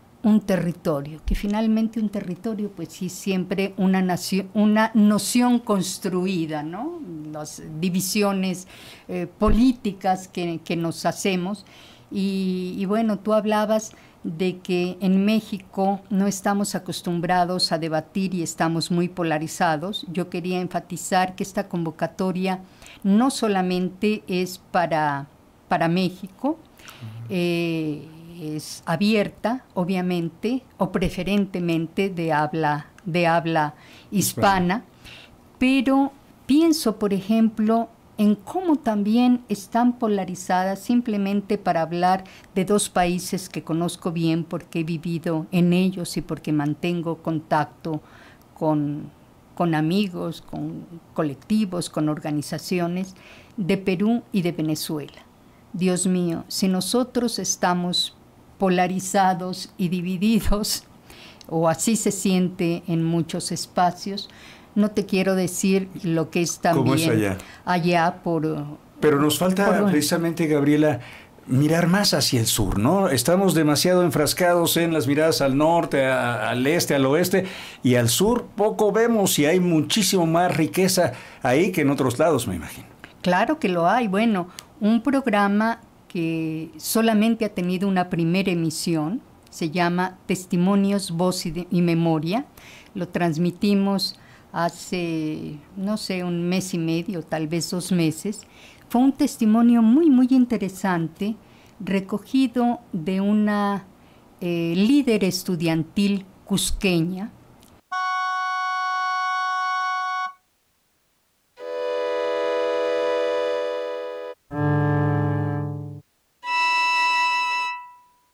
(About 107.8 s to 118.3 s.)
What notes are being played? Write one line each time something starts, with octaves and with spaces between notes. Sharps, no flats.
F#5 C#6
E4 G#4 B4 D5
G#2 D3
B5 E6